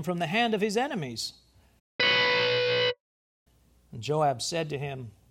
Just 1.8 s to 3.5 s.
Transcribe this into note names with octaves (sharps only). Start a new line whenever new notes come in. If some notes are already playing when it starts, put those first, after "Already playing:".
B4 C#5